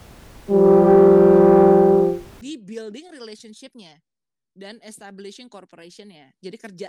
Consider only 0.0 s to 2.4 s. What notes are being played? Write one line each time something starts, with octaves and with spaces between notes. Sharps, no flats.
F3 G3 G4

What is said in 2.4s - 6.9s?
di building relationship-nya dan establishing corporation-nya. Jadi kerja